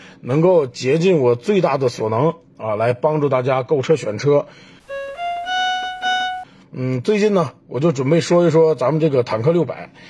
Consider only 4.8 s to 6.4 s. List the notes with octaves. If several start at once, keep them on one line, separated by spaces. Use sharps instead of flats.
C#5
F5
F#5
F#5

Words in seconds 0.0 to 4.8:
能够竭尽我最大的所能啊，来帮助大家购车选车。